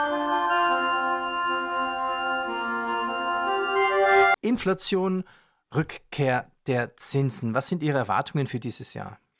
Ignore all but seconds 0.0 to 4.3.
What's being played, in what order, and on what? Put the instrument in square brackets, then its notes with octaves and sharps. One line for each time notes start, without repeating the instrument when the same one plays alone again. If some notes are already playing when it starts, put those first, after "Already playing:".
Already playing: [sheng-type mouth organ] D4 G6
F4
F4
F4 F6
C4
F4
F4
F4
C4
C4
C4
F4
F4
A#3
F4
F4 F6
C4
F4
G4 F6
G4 F6
C6
G4 D5
G4 F5